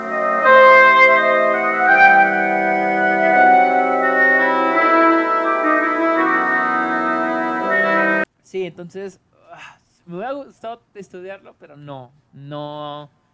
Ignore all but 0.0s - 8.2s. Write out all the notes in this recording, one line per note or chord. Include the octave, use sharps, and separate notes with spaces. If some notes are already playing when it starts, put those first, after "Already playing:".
Already playing: F#2 F#3 A3 C4 D#4
D#5
D#5
C3 E3 A3 C5
E5
D#5
F#5
D#5
E5
F#5
C3 E3 G3 B3 G5
G5
F#5
E5
C3 F#3 C4 D#4 F#5
E5
F#4
E4
B2 A3 D#4 E4
E4
G4
D#4
E4
E4
F#2 E3 B3 D#4 F#4
G4
F#4
E4
C3 E3 G3 E4
F#4
E4
D#4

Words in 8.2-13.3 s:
Sí, entonces, ah, me hubiera gustado estudiarlo, pero no, no,